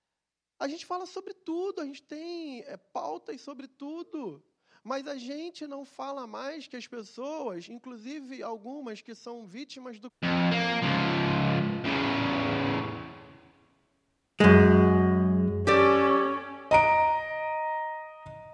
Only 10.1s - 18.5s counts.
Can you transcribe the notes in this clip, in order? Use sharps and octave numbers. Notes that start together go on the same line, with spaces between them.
F2
A#3
C#2 F3
E2 C#3
F#2 G#3
C#4 G4 A4 D5
D#5 A#5 D7